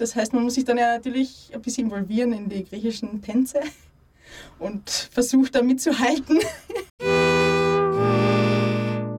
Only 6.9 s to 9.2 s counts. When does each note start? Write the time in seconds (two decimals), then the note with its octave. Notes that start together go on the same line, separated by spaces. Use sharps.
7.02 E2 G4 B4
7.96 A#2 G#3 D4